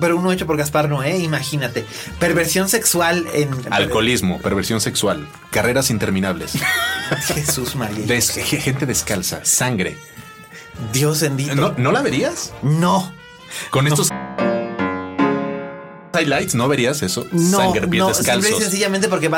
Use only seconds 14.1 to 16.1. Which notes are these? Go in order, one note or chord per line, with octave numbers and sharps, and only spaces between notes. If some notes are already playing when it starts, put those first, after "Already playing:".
Already playing: C2
A#2 G3
F#2
C#3 F3 G#3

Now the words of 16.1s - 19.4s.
highlights, ¿no verías eso? No, Sangre, no, simple y sencillamente porque va